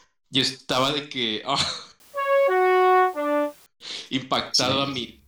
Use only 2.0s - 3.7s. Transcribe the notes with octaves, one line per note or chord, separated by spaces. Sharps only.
C#5
F#4
D4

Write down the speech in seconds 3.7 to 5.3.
impactado Sí. a mí.